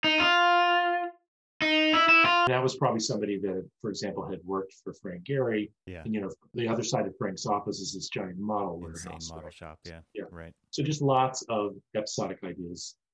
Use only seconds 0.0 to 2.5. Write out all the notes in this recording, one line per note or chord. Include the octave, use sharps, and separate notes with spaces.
D#4
F4
D#4
E4
E4
F4